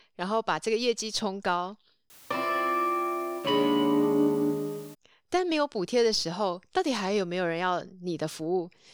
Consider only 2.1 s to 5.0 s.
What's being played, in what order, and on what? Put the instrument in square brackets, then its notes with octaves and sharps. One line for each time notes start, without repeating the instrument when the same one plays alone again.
[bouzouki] F3 C4 E4 [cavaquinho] D5
[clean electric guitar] D#2 B5 [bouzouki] G#3 C#5 [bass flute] D4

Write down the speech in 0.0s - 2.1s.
然后把这个业绩冲高。